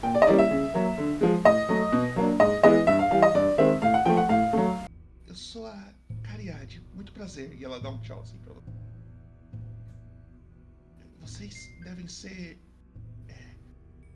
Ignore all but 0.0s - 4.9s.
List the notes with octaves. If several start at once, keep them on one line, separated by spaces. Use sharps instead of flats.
A#2 G5
D5
D#5
G3 A#3 C#4 E4 D5
E5
C#3
F#3 A#3
D3
F3 G#3
A2 D#5
F#3 A3
B2
F#3 A#3 D4
G#2 D#5
E3 G#3 B3 E4 D#5
G2 E5
F5
E3 G3 F5
D#5
G2 D5
D#3 G#3 C4 E5
A2 F5
F#5
F3 A3 G5
F#5
A2 F5
F#3 A3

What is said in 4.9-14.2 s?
Eu sou a Cariade, muito prazer. E ela dá um tchau assim pra você. Vocês devem ser. É.